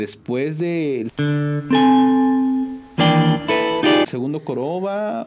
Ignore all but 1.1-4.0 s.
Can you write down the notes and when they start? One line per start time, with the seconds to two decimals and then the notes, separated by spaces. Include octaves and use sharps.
1.19 D3
1.71 C4 A4 G#5
2.98 D#2 E3 A#3 D4 D5 G5
3.48 E4 A4 B4
3.83 D#4 F4 G4 G#4 D5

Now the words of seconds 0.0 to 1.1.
¿Después del